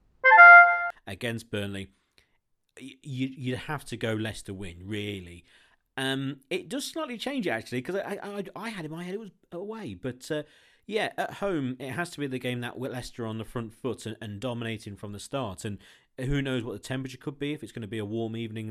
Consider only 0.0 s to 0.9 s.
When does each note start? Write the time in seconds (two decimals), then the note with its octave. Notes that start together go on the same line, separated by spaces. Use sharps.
0.25 C5
0.31 A5
0.38 F5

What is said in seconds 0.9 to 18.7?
against Burnley. You you'd have to go Leicester win really. Um, it does slightly change it actually because I, I I had in my head it was away, but. Uh, yeah, at home, it has to be the game that Leicester on the front foot and, and, dominating from the start. And who knows what the temperature could be, if it's going to be a warm evening